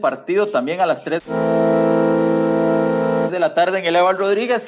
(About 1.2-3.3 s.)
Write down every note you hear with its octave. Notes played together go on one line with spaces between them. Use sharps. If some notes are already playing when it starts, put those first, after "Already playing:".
E3 A3 C4 E4 A#4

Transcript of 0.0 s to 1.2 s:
partido también a las 3